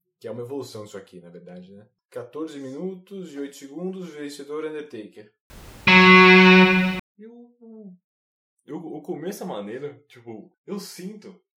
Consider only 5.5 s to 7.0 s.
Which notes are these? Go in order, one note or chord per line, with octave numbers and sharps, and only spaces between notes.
F#3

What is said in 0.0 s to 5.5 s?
Que é uma evolução isso aqui, na verdade, né? 14 minutos e 8 segundos, vencedor Undertaker.